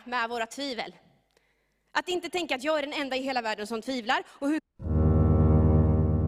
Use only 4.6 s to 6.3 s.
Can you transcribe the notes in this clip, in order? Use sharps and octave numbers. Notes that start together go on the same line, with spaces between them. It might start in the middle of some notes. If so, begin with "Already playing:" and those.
G1 D#2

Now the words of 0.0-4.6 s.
med våra tvivel. Att inte tänka att jag är den enda i hela världen som tvivlar, och hur